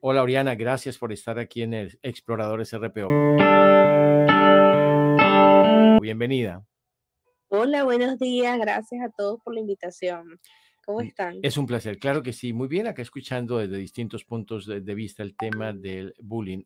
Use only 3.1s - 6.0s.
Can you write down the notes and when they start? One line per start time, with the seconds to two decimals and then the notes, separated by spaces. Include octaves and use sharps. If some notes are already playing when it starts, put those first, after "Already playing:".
Already playing: D3
3.40 G3 D4 A4
3.84 D3
4.29 G3 D4 A4
4.73 D3
5.19 G3 D4 A4
5.64 A3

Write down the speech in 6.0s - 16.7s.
Bienvenida. Hola, buenos días. Gracias a todos por la invitación. ¿Cómo están? Es un placer, claro que sí. Muy bien, acá escuchando desde distintos puntos de, de, vista el tema del bullying.